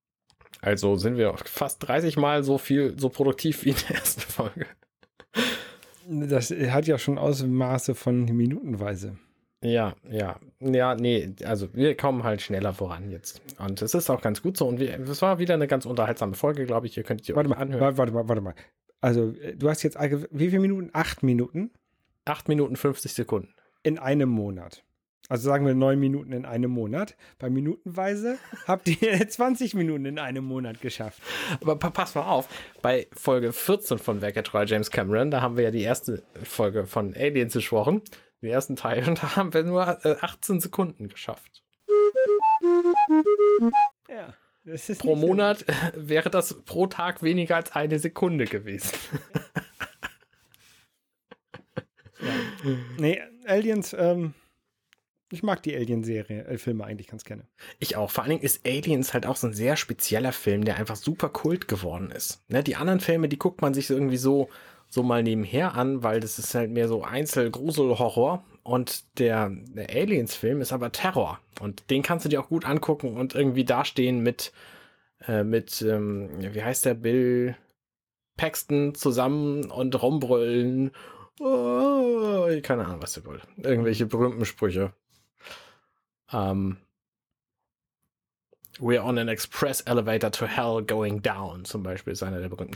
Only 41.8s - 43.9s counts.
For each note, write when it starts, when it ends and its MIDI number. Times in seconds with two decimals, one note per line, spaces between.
41.89 42.08 68
42.15 42.25 72
42.27 42.37 68
42.41 42.55 81
42.62 42.82 65
42.84 42.94 65
42.95 43.04 80
43.09 43.20 63
43.26 43.34 68
43.38 43.59 68
43.60 43.68 58
43.73 43.83 80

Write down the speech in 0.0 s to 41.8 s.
Also sind wir fast 30 Mal so viel, so produktiv wie in der ersten Folge. das hat ja schon Ausmaße von minutenweise. Ja, ja, ja, nee, also wir kommen halt schneller voran jetzt. Und es ist auch ganz gut so. Und wir, es war wieder eine ganz unterhaltsame Folge, glaube ich. Ihr könnt die Warte mal, anhören. warte, warte mal, warte mal. Also du hast jetzt wie viele Minuten? Acht Minuten 8 Minuten 50 Sekunden. in einem Monat. Also sagen wir neun Minuten in einem Monat. Bei Minutenweise habt ihr 20 Minuten in einem Monat geschafft. Aber pa pass mal auf, bei Folge 14 von Werketreu James Cameron, da haben wir ja die erste Folge von Aliens besprochen, den ersten Teil, und da haben wir nur äh, 18 Sekunden geschafft.